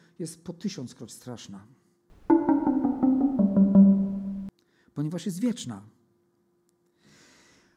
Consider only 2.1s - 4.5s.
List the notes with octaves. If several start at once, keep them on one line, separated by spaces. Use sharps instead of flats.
D4 E4
C#4 D#4
C4 D4
B3 C#4
C4 D4
B3 C#4
G3 A3
G3
G3